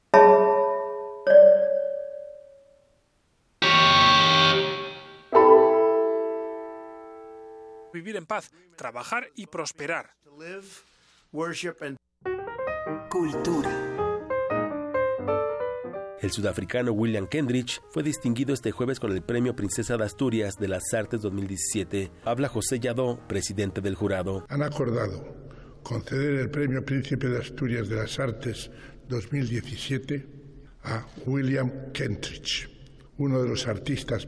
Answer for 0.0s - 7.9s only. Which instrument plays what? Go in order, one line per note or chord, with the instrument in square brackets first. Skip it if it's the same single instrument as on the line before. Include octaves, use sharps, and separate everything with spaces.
[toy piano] G#4 C#5 E5 A5 B5
C#5 D5
[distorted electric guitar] G4 C#5
[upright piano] E4 G4 A4 B5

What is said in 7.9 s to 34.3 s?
vivir en paz, trabajar y prosperar. Cultura. El sudafricano William Kendrick fue distinguido este jueves con el Premio Princesa de Asturias de las Artes 2017. Habla José Yadó, presidente del jurado. Han acordado conceder el Premio Príncipe de Asturias de las Artes 2017 a William Kentridge, uno de los artistas